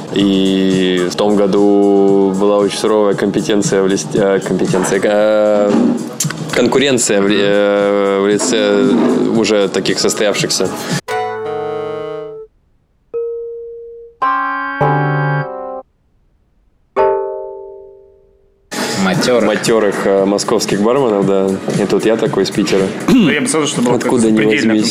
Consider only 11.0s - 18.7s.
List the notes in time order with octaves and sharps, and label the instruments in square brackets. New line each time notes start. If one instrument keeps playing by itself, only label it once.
[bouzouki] A2 F#5 [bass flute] A4 [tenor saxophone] B4
[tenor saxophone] D#3
[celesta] A#4
[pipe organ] C#4 G6 [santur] G5 E6 [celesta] C6 D6
[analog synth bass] D3 [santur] G3 C4 F#4 [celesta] G#5
[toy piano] G4 A4 A#4 C5 D#5 A5